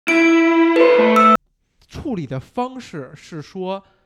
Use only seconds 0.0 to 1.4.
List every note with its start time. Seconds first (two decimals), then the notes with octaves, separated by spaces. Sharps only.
0.08 E4 D7
0.76 A4 B4 C5
0.98 A3
1.16 E6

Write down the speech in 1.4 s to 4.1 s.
处理的方式是说，